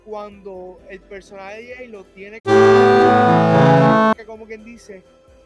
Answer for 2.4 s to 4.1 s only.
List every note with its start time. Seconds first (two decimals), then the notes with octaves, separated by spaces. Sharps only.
2.47 A2 G4
2.74 B3
3.00 A2
3.26 E3
3.53 C#3
3.79 A3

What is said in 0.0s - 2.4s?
cuando el personaje de lo tiene